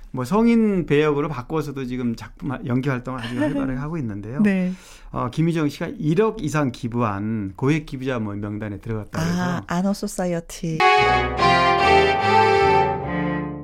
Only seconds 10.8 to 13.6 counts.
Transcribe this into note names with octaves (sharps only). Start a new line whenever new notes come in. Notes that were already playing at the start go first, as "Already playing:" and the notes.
Already playing: F#4 G#4
C2 B2 G3
C2 C3 F3 F4 G4
E2 C#3 E3 G#3 G4 A4
G#2 F3 G#3 G4 A4
E2 C#3 F#3
D2 D3 F3 G#3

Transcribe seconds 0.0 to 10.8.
뭐 성인 배역으로 바꿔서도 지금 작품 하- 연기 활동을 아주 활발하게 하고 있는데요. 네. 어, 김희정 씨가 1억 이상 기부한 고액 기부자 뭐 명단에 들어갔다 그래서 아, 아너 소사이어티.